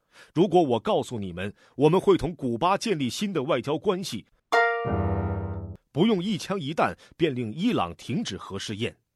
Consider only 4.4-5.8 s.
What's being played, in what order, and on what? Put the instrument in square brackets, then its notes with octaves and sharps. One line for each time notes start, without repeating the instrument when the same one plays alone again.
[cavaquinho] A#4 F5 D6
[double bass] E2 G2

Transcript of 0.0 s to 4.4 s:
如果我告诉你们，我们会同古巴建立新的外交关系，